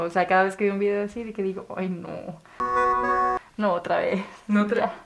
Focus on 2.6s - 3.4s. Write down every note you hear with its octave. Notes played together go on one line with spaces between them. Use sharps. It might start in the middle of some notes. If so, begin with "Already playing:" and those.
Already playing: B3 F#4
B4
B3 F#4 C#5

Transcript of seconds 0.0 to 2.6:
O sea, cada vez que veo un video así, de que digo, ay no,